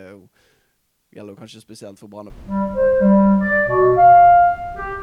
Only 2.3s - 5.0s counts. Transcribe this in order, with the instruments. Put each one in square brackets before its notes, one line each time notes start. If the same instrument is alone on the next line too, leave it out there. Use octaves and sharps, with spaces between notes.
[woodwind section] G3
C5
G3
D5
B2
F5
G4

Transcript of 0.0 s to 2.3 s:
jo, gjelder jo kanskje spesielt for Brann